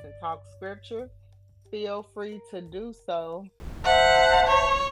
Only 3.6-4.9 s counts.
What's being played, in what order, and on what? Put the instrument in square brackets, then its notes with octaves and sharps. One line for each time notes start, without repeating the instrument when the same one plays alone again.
[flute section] C5 E5 A5 [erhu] F#5
[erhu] C#5